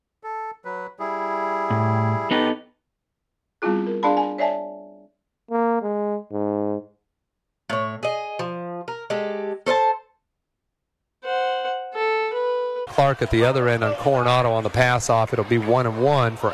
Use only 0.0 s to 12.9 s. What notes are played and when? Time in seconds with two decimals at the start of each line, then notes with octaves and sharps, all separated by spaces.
0.23 A4
0.65 F#3 B4
0.99 G3 E4 G#4
1.70 A2
2.31 B3 D#4 G4 A4 B4
3.62 G3 B3 C4 E4 F4 G#4
3.87 A#4
4.03 D4 G#4 D5 F5 A5 B5
4.17 G#5
4.38 C#5 D5 E5 G#5 A5
5.51 A#3
5.82 G#3
6.32 G#2
7.70 A2 C#5
8.03 G#4 D#5
8.39 F3
8.88 A#4
9.10 G#3 G4 A4
9.66 A4 C5 E5 A5
11.24 C5 F#5
11.94 A4
12.33 B4